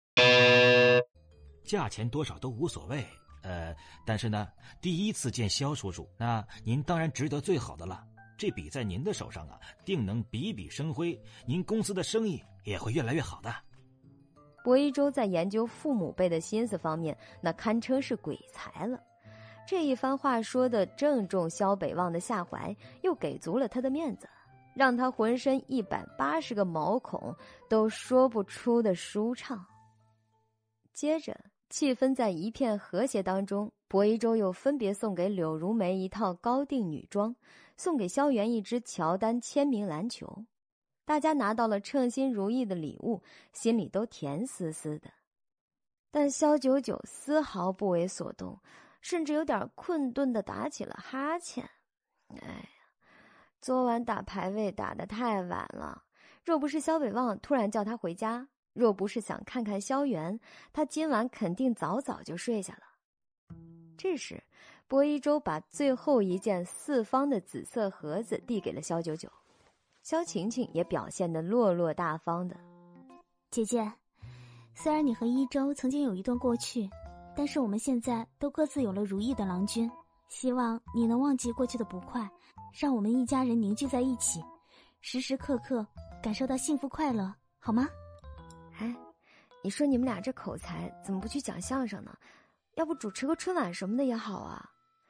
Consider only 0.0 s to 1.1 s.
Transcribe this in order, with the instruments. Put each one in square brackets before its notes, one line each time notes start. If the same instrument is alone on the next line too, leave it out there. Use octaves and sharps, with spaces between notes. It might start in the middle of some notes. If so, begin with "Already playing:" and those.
[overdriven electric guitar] B4 D#5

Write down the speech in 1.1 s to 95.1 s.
价钱多少都无所谓，呃，但是呢，第一次见萧叔叔，那您当然值得最好的了。这笔在您的手上啊，定能笔笔生辉，您公司的生意也会越来越好的。薄一舟在研究父母辈的心思方面，那堪称是鬼才了。这一番话说的正中萧北望的下怀，又给足了他的面子，让他浑身一百八十个毛孔都说不出的舒畅。接着，气氛在一片和谐当中，薄一舟又分别送给柳如梅一套高定女装，送给萧元一支乔丹签名篮球。大家拿到了称心如意的礼物，心里都甜丝丝的。但萧九九丝毫不为所动，甚至有点困顿的打起了哈欠。哎呀，昨晚打排位打的太晚了，若不是萧北望突然叫他回家，若不是想看看萧元，他今晚肯定早早就睡下了。这时，薄一舟把最后一件四方的紫色盒子递给了萧九九。萧晴晴也表现的落落大方的，姐姐，虽然你和一周曾经有一段过去，但是我们现在都各自有了如意的郎君，希望你能忘记过去的不快，让我们一家人凝聚在一起，时时刻刻感受到幸福快乐，好吗？哎，你说你们俩这口才怎么不去讲相声呢？要不主持个春晚什么的也好啊？